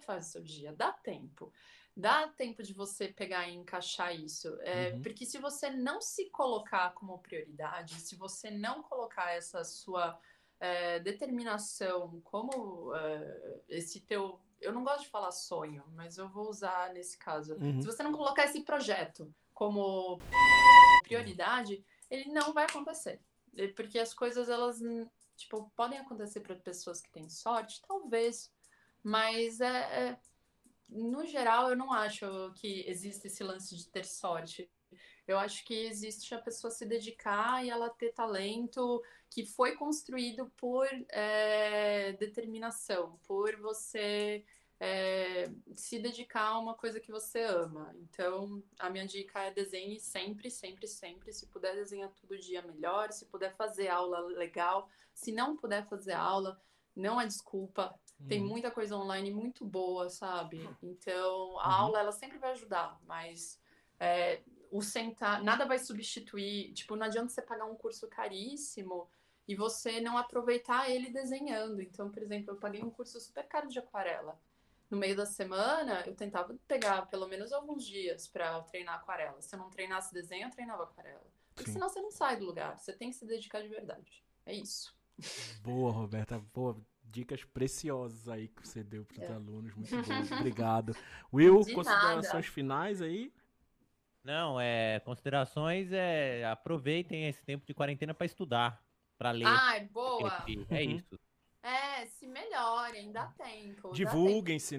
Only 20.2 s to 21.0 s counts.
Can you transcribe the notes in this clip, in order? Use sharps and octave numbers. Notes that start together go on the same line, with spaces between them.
B5